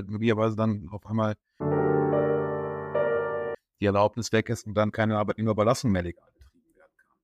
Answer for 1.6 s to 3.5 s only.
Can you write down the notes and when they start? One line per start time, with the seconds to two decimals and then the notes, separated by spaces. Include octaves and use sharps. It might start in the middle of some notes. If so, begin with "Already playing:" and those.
Already playing: F#2 D3 A3 D4 F#4 A4
1.71 G4 A#4
2.12 A#4 D5
2.95 A#4 D5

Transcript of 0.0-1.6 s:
möglicherweise dann auf einmal